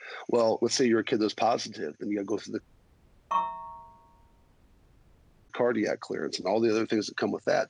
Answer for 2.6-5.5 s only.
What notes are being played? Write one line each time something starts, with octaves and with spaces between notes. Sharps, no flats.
E5 A#5 C#6 E6